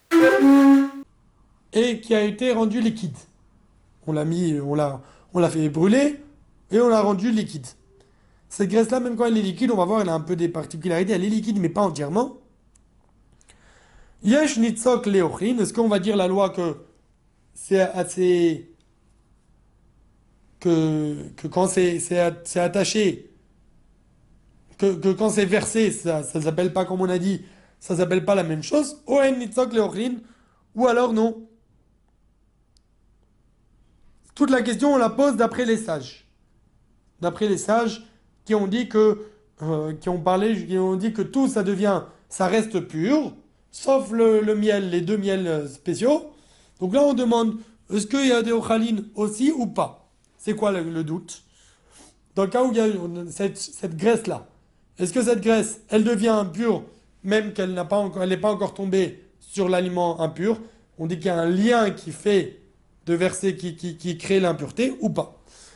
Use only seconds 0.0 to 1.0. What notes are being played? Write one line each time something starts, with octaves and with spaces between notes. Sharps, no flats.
E4
C5
G4
C#4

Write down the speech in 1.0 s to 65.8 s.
et qui a été rendu liquide? On l'a mis, on l'a fait brûler, et on l'a rendu liquide. Cette graisse-là, même quand elle est liquide, on va voir, elle a un peu des particularités, elle est liquide, mais pas entièrement. Yesh nitzok leochin, est-ce qu'on va dire la loi que c'est assez. que, que quand c'est, attaché, que, que quand c'est versé, ça ne s'appelle pas comme on a dit, ça s'appelle pas la même chose. Oen nitzok leochin, ou alors non. toute la question, on la pose d'après les sages. D'après les sages qui ont dit que, euh, qui ont parlé, qui ont dit que tout ça devient, ça reste pur, sauf le, miel, les deux miels spéciaux. Donc là, on demande, est-ce qu'il y a des ochalines aussi ou pas? C'est quoi le, doute? Dans le cas où il y a cette, graisse-là, est-ce que cette graisse, elle devient impure, même qu'elle n'est pas encore tombée sur l'aliment impur? On dit qu'il y a un lien qui fait de qui, qui crée l'impureté ou pas?